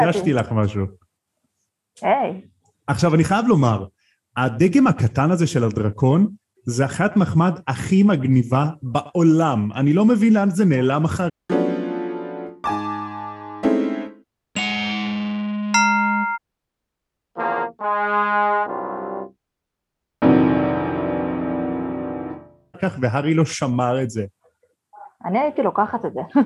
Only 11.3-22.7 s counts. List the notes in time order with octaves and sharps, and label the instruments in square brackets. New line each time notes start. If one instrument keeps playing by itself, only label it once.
[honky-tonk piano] F3 F#3 A3 B3 C#4 D4
G#2 G#5 A5 D6
G#3 A3 C4 C#4 D#4 E4
[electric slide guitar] G#3 F#5 [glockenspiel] F7
[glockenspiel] A#5 F6 C7
[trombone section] E2 C#3 F3 A#3
G#3
C2 G2 F#3 G3 F4
[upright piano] A#1 F2 C3 D#3 E3 F#3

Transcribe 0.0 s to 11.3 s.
חידשתי לך משהו. היי, עכשיו אני חייב לומר, הדגם הקטן הזה של הדרקון זה אחת מחמד הכי מגניבה בעולם. אני לא מבין לאן זה נעלם אחר